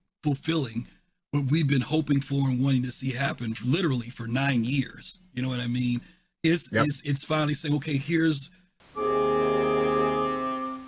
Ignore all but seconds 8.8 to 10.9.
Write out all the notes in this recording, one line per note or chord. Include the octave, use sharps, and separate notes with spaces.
D#2 C4 G#4 D6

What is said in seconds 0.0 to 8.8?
fulfilling what we've been hoping for and wanting to see happen literally for nine years, you know what I mean? Is Yep. is it's finally saying, okay, here's